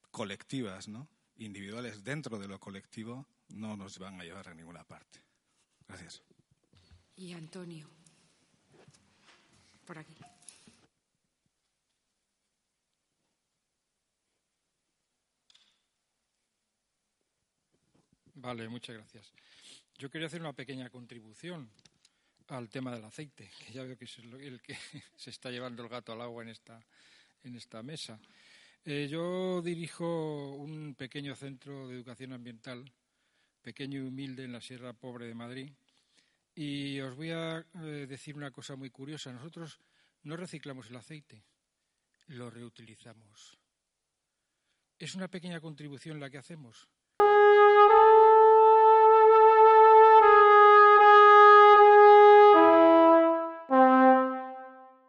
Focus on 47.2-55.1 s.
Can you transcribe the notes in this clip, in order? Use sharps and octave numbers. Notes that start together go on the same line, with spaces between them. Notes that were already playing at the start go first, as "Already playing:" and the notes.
Already playing: G#4
A4
G#4
G#4
G#4
E4
C4